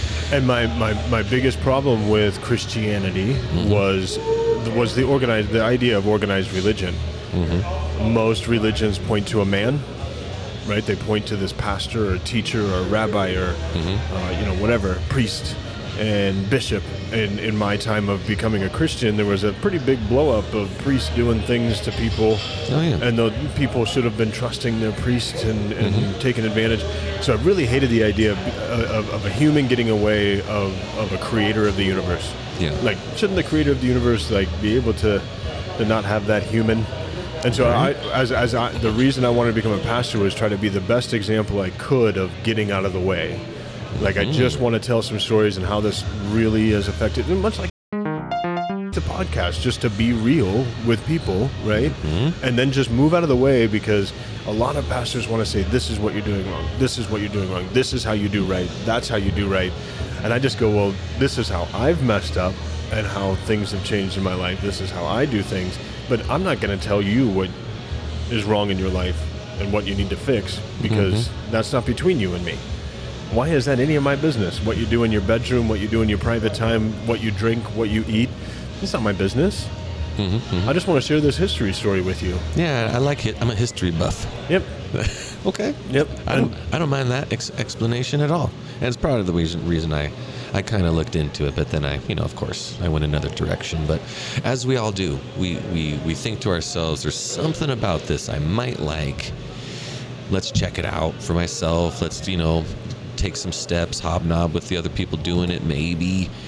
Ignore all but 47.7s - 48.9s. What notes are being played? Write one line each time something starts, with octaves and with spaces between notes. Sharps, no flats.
G#3
D#3
B1
F5
F3
F5
G3